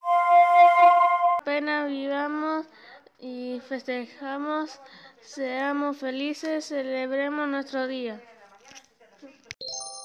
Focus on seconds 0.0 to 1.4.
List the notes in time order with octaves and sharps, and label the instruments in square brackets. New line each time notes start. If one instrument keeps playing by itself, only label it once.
[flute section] F5 C6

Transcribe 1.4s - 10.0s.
pena, vivamos y festejamos, seamos felices, celebremos nuestro día.